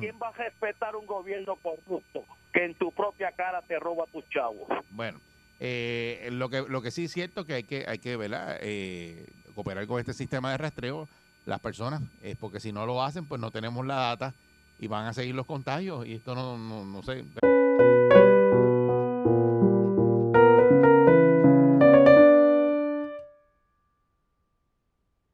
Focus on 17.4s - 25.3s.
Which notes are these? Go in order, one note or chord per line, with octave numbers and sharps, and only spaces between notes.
C#4 B4
B2 B4
C#5
G3 B4
B2
B3
A#2
G3
A#2
B3 A#4
B4
C#3
A#4
E3 B4
C#3
B3 D5
C#5
D5
D4